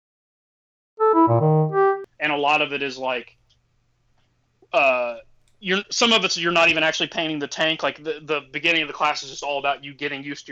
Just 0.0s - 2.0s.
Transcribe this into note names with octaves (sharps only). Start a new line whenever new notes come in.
A4
E4
A#2
D#3
G4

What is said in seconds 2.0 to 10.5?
and a lot of it is like, uh, you're some of it's you're not even actually painting the tank. Like the the beginning of the class is just all about you getting used to